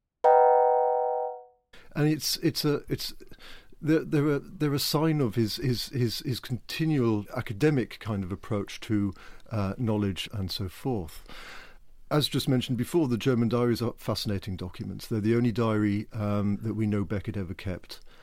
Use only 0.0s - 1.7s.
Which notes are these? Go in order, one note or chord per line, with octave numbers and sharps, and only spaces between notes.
B4 D#5 F#5 G5 A#5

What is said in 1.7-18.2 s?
and it's it's a it's they're, they're, a, they're a sign of his, his, his, his continual academic kind of approach to uh, knowledge and so forth. As just mentioned before, the German diaries are fascinating documents. They're the only diary um, that we know Beckett ever kept.